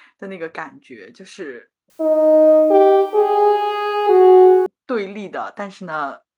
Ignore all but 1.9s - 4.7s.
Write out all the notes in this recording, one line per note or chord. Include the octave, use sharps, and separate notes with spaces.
D#4
G4
G#4
F#4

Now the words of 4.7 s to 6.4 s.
对立的，但是呢，